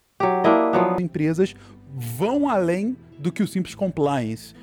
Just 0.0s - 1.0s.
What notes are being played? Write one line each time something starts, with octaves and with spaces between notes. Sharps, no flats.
F#3 G4
A#3 D4 E4 D#5
F3 F#3 B3